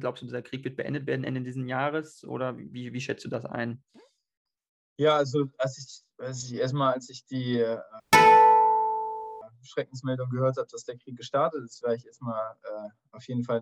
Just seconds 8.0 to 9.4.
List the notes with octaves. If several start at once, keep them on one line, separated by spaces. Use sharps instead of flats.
A4 B4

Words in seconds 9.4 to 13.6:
Schreckensmeldung gehört habe, dass der Krieg gestartet ist, war ich erstmal äh, auf jeden Fall